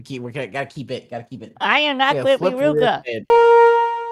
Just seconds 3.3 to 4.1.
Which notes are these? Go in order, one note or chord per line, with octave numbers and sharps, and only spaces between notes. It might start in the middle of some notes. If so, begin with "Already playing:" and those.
Already playing: A#4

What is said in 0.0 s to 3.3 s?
Keep. We gotta, keep it. Gotta keep it. I am not Yeah, Clippy flip Ruka.